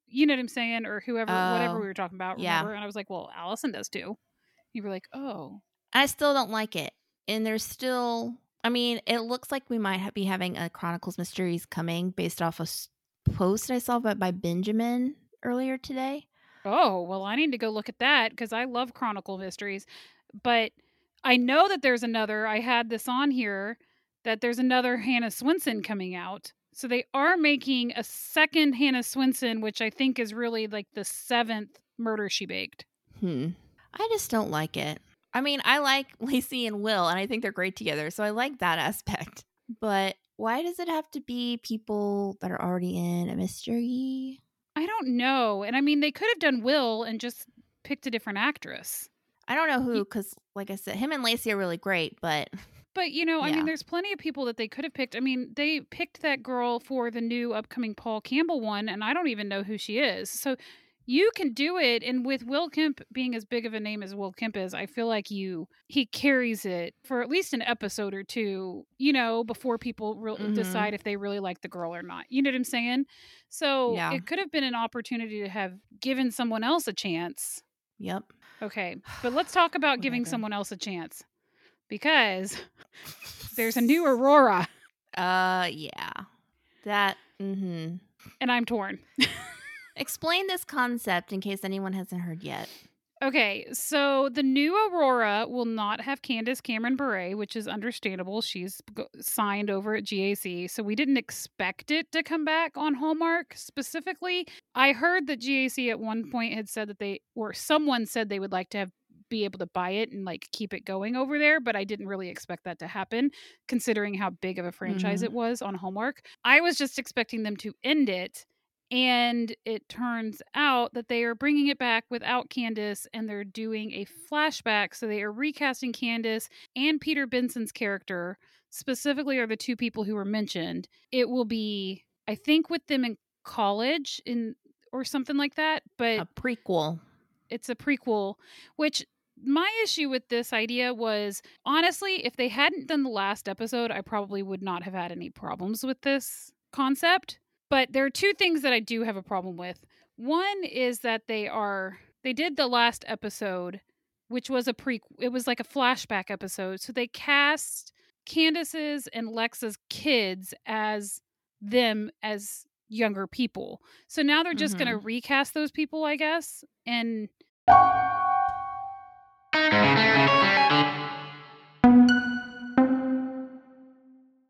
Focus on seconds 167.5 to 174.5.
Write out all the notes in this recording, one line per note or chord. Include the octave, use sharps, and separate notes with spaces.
F#5 G5 C#6
D#4
G#2
C#3
A3
C#3
C#5
G3
G#5
D3
B3
F#6
C4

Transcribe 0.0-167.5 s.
You know what I'm saying, or whoever, whatever Oh, we were talking about. yeah. And I was like, "Well, Alison does too." You were like, "Oh, I still don't like it. And there's still I mean, it looks like we might ha- be having a Chronicles Mysteries coming based off a s- post I saw by, by Benjamin earlier today. oh, well, I need to go look at that because I love Chronicle mysteries, but I know that there's another. I had this on here that there's another Hannah Swensen coming out." So they are making a second Hannah Swensen, which I think is really like the seventh murder she baked. Hmm. I just don't like it. I mean, I like Lacey and Will, and I think they're great together. So I like that aspect. But Why does it have to be people that are already in a mystery? I don't know. And I mean, they could have done Will and just picked a different actress. I don't know who, because like I said, him and Lacey are really great, but But you know, I mean, there's plenty of people that they could have picked. I mean, they picked that girl for the new upcoming Paul Campbell one, and I don't even know who she is. So you can do it, and with Will Kemp being as big of a name as Will Kemp is, I feel like you he carries it for at least an episode or two. You know, before people re- Mhm. decide if they really like the girl or not. You know what I'm saying? So Yeah. it could have been an opportunity to have given someone else a chance. yep. Okay, but let's talk about giving someone else a chance because there's a new Aurora, Uh, yeah. That, mm-hmm. and I'm torn. Explain this concept in case anyone hasn't heard yet. Okay, so the new Aurora will not have Candace Cameron Bure, which is understandable. She's signed over at GAC, so we didn't expect it to come back on Hallmark specifically. I heard that GAC at one point had said that they, or someone said they would like to have be able to buy it and like keep it going over there, but I didn't really expect that to happen considering how big of a franchise Mhm. it was on Hallmark. I was just expecting them to end it and it turns out that they are bringing it back without Candace and they're doing a flashback. So they are recasting Candace and Peter Benson's character, specifically, are the two people who were mentioned. It will be, I think, with them in college in or something like that, but A prequel. it's a prequel, which my issue with this idea was honestly, if they hadn't done the last episode, I probably would not have had any problems with this concept. But there are two things that I do have a problem with. One is that they are they did the last episode, which was a pre it was like a flashback episode. So they cast Candace's and Lexa's kids as them as younger people. So now they're just going to recast those people, I guess, and